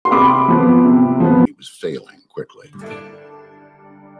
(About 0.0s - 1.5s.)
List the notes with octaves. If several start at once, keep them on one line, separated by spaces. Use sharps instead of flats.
C6
C3 B5 D6
F3 B3
C3
F3 B3